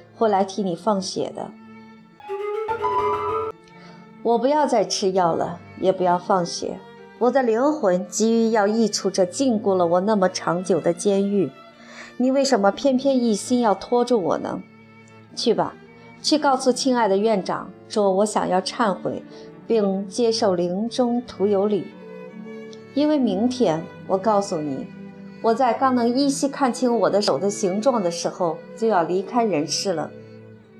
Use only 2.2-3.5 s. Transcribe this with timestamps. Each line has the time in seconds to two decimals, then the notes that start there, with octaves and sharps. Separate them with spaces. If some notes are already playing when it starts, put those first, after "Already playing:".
Already playing: G#5
2.28 G4
2.39 G#4
2.54 A4
2.68 A#4 A5
2.79 G#4
2.84 B5
2.92 G4
2.98 G#4 D6
3.13 G#4 E6
3.28 A4 D#6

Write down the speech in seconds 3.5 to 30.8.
我不要再吃药了，也不要放血。”我的灵魂急于要溢出这禁锢了我那么长久的监狱，你为什么偏偏一心要拖住我呢？去吧，去告诉亲爱的院长，说我想要忏悔，并接受临终徒有礼。因为明天，我告诉你，我在刚能依稀看清我的手的形状的时候，就要离开人世了。